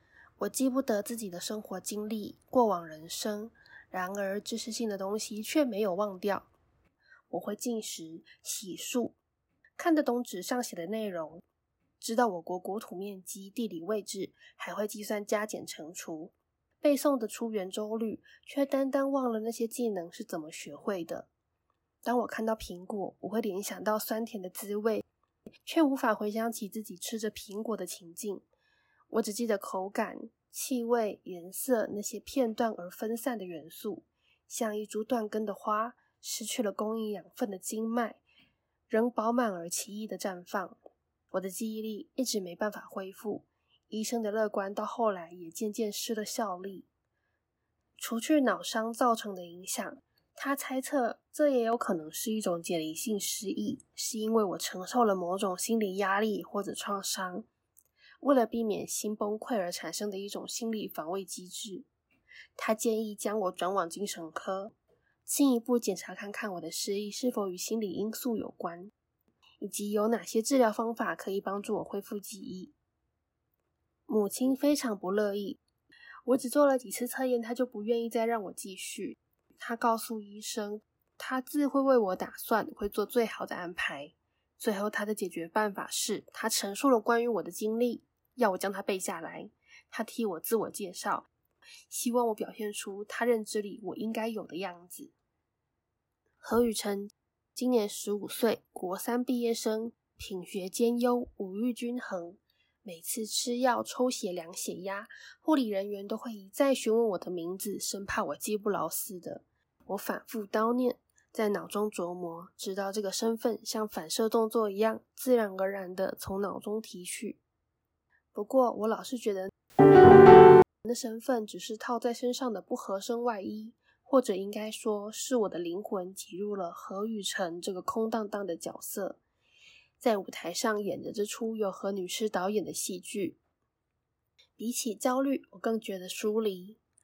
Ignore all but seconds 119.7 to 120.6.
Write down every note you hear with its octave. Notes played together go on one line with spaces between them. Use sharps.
D3 G4
F#4
F#1
G4
F#3 F#4 A4